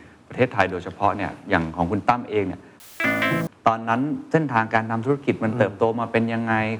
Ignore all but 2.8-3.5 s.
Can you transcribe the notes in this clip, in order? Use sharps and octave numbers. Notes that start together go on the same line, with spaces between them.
E4
A1 B3 D4
C4 E4
E3